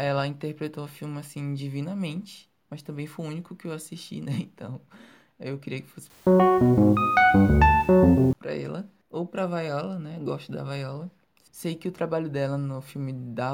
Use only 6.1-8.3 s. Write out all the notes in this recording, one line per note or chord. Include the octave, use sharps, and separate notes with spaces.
F#3
F#4
B2
G#2
D#6
F#5
G2
D2
A5
F#3
F2
C3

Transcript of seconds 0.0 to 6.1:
ela interpretou o filme assim divinamente, mas também foi o único que eu assisti, né? Então, eu queria que fosse